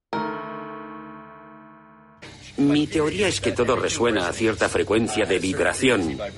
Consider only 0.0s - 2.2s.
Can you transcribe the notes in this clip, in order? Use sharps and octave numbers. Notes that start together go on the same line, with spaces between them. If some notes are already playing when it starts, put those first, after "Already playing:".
D2 D#3 A3 A#4